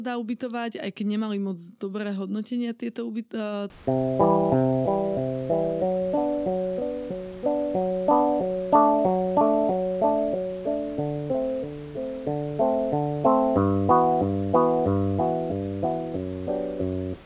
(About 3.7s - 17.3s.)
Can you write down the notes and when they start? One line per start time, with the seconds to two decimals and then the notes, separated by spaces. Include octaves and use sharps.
3.87 C3
4.20 E3 G3
4.52 C3
4.85 E3 G3
5.17 C3
5.49 E3 G3
5.82 F#3
6.13 B3 D4
6.46 F#3
6.78 B3 D4
7.10 F#3
7.43 B3 D4
7.75 F#3
8.08 B3 D4
8.40 F#3
8.73 A3 D4
9.05 F#3
9.37 A3 D4
9.69 F#3
10.01 A3 D4
10.33 F#3
10.65 A3 D4
10.98 D3
11.30 A3 C4
11.63 D3
11.95 A3 C4
12.27 D3
12.59 A3 C4
12.92 D3
13.24 A3 C4
13.56 G2
13.89 E3 B3 F#4
14.21 G2
14.53 E3 B3 F#4
14.86 G2
15.19 E3 B3 F#4
15.51 G2
15.83 E3 B3 F#4
16.14 F#2
16.47 F#3 B3 D4 G4
16.80 F#2